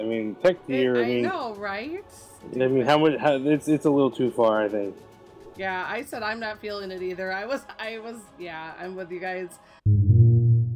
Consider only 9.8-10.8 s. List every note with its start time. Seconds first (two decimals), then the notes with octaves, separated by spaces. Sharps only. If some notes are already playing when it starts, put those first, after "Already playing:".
9.86 G#2
9.97 G2
10.09 A#2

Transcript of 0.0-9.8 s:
I mean, tech tier. I I mean, know, right? I mean, how much? How, it's it's a little too far. I think. Yeah, I said I'm not feeling it either. I was, I was, yeah, I'm with you guys.